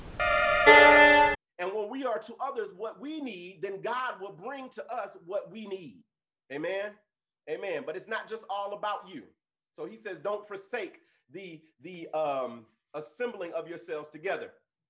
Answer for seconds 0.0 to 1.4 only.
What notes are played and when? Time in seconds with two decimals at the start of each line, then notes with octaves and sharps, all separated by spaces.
0.20 D5 D#5 F5
0.67 D4 G#4 A4 C#5 A5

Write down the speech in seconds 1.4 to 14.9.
And when we are to others what we need, then God will bring to us what we need. Amen. Amen. But it's not just all about you. So he says, don't forsake the, the um, assembling of yourselves together.